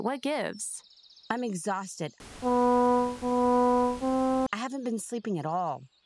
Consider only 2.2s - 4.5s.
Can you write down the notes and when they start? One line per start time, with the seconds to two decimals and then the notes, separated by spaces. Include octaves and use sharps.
2.44 B3
3.23 B3
4.03 C4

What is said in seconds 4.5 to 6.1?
I haven't been sleeping at all.